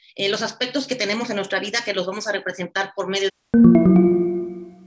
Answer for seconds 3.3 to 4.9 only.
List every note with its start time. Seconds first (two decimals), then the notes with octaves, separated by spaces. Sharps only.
3.54 A#3
3.64 F3
3.75 E4
3.86 F#3
3.96 F4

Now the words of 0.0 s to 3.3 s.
Eh, los aspectos que tenemos en nuestra vida que los vamos a representar por medio